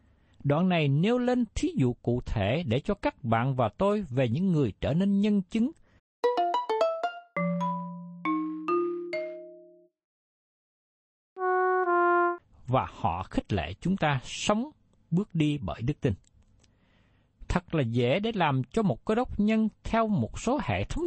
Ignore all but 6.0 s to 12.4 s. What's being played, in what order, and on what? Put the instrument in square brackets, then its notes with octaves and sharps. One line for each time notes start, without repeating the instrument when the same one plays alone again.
[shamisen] B4
F4
B5
A4
E5
F5
[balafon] F3
B5
D#4
F4
D#5
[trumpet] F#4
F4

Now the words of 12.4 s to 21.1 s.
và họ khích lệ chúng ta sống bước đi bởi đức tin. Thật là dễ để làm cho một cơ đốc nhân theo một số hệ thống